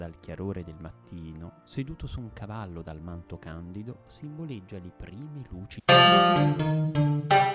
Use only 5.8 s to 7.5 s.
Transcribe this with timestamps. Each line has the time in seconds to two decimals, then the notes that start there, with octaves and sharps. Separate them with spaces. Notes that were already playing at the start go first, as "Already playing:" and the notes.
5.89 F3 G3
6.12 G3
6.36 D3
6.59 D#3
6.95 D3
7.31 G3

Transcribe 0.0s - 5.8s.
dal chiarore del mattino, seduto su un cavallo dal manto candido, simboleggia le prime luci